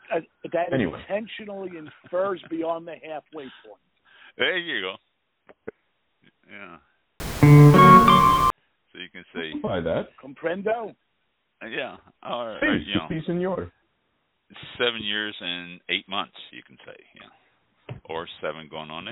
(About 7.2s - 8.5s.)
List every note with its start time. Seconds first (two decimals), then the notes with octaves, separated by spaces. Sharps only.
7.43 D3
7.74 F#3 A#3 C#6
8.08 C6 D6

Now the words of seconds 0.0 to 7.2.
uh, that Anyway. intentionally infers beyond the halfway point. there you go. Yeah.